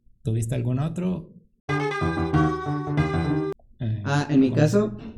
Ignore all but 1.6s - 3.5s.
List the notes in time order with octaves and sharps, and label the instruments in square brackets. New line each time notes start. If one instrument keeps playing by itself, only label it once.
[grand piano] D3 [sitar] G4
[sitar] G#4
G4
[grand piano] E2 E3
E2 E3
[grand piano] D#2 D#3 [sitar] F#4
[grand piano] D3
D3
[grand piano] D#2 D#3 [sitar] G4
[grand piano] E2 E3
D3
D#3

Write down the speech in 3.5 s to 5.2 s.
Eh, ah, en mi caso,